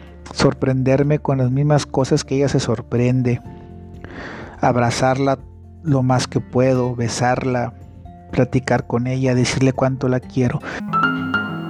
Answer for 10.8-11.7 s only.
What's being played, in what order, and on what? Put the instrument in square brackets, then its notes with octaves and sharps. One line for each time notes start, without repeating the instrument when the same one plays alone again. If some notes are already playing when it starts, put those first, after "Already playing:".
Already playing: [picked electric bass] G#3
[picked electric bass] E3 [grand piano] E6
[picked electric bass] C4 [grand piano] F6
[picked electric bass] G2
[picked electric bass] G#3 [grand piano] F6
[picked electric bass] E3